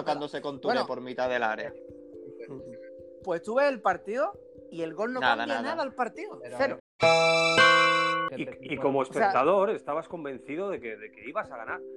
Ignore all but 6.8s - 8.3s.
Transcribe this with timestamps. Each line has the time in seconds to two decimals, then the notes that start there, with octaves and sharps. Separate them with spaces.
7.03 E3 D6 E6
7.58 C5 C#6 F#6 F#7